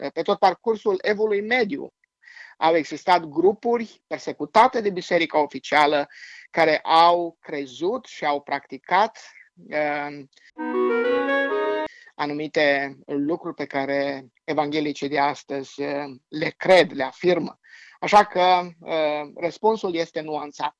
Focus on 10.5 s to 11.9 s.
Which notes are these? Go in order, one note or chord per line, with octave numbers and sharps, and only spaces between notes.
B3 D#4
F#4
A#4
C#4 B4
C#5
D#4 G#4
G#4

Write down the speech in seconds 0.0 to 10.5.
pe tot parcursul evului mediu, au existat grupuri persecutate de biserica oficială care au crezut și au practicat uh,